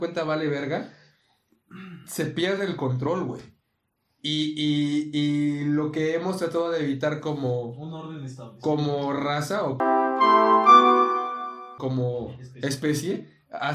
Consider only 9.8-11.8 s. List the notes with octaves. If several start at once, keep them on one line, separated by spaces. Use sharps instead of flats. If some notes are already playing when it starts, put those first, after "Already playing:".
Already playing: C4 E4 G4
A3 E4 G4 C6
B3 F#4 D6